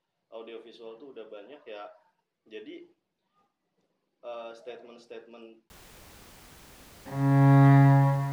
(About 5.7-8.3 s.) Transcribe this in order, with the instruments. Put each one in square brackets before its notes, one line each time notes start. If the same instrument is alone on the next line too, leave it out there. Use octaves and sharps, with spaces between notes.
[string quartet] C#3